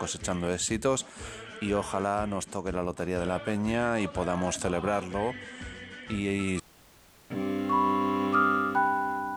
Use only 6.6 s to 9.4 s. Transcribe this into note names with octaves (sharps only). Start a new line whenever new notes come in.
G2 C4
B5 C#6
D6 D#6 F6
G5 B5 F#6